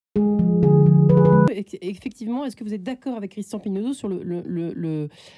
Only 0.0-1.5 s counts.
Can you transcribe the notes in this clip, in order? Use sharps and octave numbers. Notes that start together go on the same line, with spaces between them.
G#3 G#4
F3
D3 G#4
F3
F3 B4
G#4
B4
G#3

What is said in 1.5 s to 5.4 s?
Et- effectivement, est-ce que vous êtes d'accord avec Christian Pinozo sur le, le, le, le,